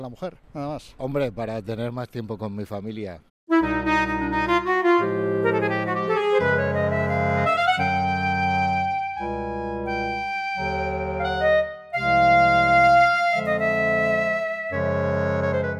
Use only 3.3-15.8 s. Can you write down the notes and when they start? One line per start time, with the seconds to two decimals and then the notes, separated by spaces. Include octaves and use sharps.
3.50 E4
3.62 C2 B2 G3 D#4
3.84 D#4
4.07 D#4
4.19 D4
4.31 D#4
4.48 F4
4.61 F4
4.66 F#4
4.83 F4
5.00 A2 F3 G#3 G4
5.43 A#4
5.52 A4
5.60 G#4
5.70 G4
5.86 F#4
5.93 G4
6.08 A4
6.15 G#4
6.33 C5
6.39 F#2 C#3 F3 G#3 B4
6.57 C#5
6.74 D#5
6.90 E5
7.08 F5
7.36 D#5
7.46 E5
7.57 F5
7.67 F#5
7.78 F#2 D3 F#3 G5
9.16 C#2 B2 G3 G#5
9.86 G5
10.55 D#2 D3 F#3
11.19 F5
11.25 F#5
11.41 D#5
11.94 C2 C3 F3 G#3 F5
13.32 F2 D3 F3 G#3 E5
13.45 D#5
13.60 E5
14.71 F#2 C#3 F3 G#3 C#5
15.41 C#5
15.52 C5
15.62 B4